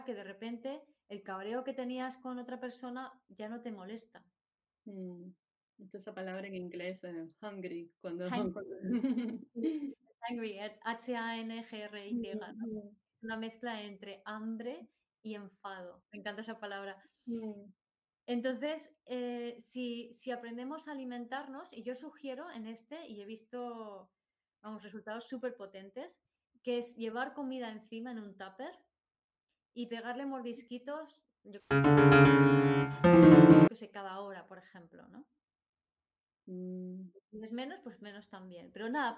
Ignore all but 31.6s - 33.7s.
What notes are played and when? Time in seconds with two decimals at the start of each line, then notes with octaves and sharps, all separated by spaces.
31.71 C#3
31.84 D3
31.97 C#3
32.12 C#3
32.25 C#3
33.04 F3
33.13 E3
33.23 D#3
33.32 D3
33.50 D#3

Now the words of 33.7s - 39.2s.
que sé, cada hora, por ejemplo, ¿no? Mm. Si es menos, pues menos también. Pero nada,